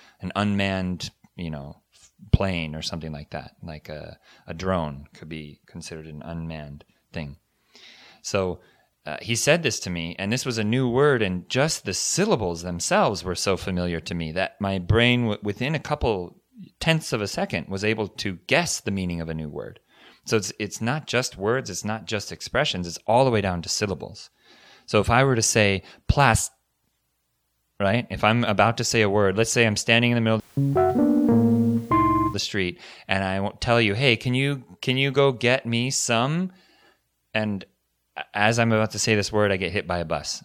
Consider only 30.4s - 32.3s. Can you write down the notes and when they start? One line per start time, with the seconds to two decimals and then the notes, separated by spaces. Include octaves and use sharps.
30.57 C#3
30.74 F#2 F#4 E5 F#5
30.95 A#3 B3 D4
31.29 A2 A#3
31.91 C2 A2 D#4 E4 C6